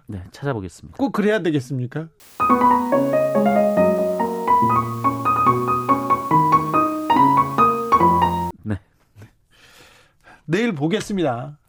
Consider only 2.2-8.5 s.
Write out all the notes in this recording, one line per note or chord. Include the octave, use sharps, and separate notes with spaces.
D#6
B3 C#6
B5
A#5
C#3 C#5
D#5
G#3 C#5
F5
D#5
F#2 D#5
D#5
A#3 A#5
B5
A#2
D#6
C#6
C#4 C#6
D#6
D#6
B2 C#6
D#6
C#4 C#6
C#6
D#3 B5
C#6
D#4 D#6
A#5
C#3 B5
C#6
A#3 D#6
C#6
F2 B5
A#5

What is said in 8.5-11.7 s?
네. 내일 보겠습니다.